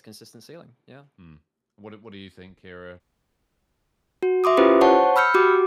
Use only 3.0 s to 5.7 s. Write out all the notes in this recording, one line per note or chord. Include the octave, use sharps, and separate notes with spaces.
F#4
E5 C6 D6 D#6
C#4 E4 F4 G4 B4 C5
C5 C#5 F#5 A5 C#6
B5 E6 F6 G6 C#7
F#4 G4 D6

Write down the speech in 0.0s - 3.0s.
consistent ceiling. Yeah. Hmm. What What do you think, Keire?